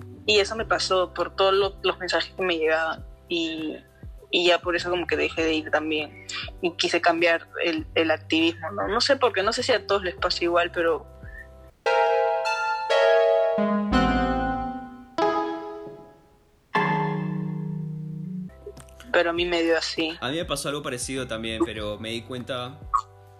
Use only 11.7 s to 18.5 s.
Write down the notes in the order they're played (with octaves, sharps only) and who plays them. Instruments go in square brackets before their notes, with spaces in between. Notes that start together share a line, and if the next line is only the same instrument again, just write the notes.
[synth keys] A#4 C5 E5 G#5 A#5
A5 F6
A#4 C#5 D#5 E5 G#5
G#3
A1 B3 C4 C6 F#6
[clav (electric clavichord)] E4 G#4
[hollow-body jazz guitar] D#3 F#3 G#4 A5 C6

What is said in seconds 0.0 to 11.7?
Y eso me pasó por todos lo- los mensajes que me llegaban. Y, y ya por eso como que dejé de ir también y quise cambiar el, el activismo, ¿no? No sé por qué, no sé si a todos les pasa igual, pero,